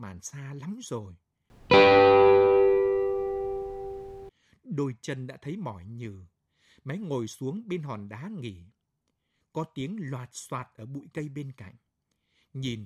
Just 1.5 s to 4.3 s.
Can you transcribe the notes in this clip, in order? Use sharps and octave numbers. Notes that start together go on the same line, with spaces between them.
G4 B4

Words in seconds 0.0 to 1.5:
màn xa lắm rồi.